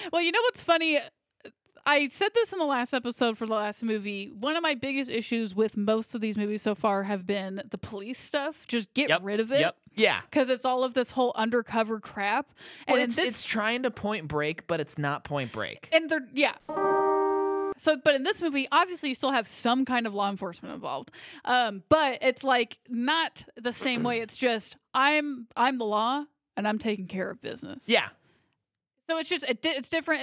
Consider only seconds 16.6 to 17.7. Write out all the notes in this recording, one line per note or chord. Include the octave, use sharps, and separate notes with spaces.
D#4
G4
D#4